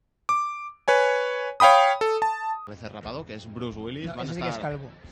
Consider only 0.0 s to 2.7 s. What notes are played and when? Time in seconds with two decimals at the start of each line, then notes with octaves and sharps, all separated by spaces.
0.29 D6
0.88 B4 C#5 G#5
1.60 C#5 F5 G5 B5 D#6
2.01 A4
2.22 A5